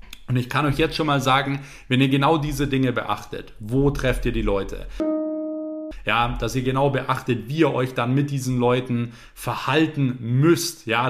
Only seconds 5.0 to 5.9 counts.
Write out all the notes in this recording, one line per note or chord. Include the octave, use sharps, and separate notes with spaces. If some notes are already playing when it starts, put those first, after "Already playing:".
Already playing: D#4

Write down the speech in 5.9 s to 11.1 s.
Ja, dass ihr genau beachtet, wie ihr euch dann mit diesen Leuten verhalten müsst, ja,